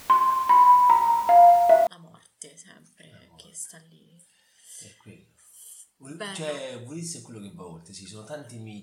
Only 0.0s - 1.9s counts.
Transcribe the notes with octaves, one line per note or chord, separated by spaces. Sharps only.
C6
B5
A#5
F5
E5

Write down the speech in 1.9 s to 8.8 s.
la morte sempre La morte. che sta lì. è quello. Bello. Cioè, Ulisse è quello che va oltre, sì, sono tanti,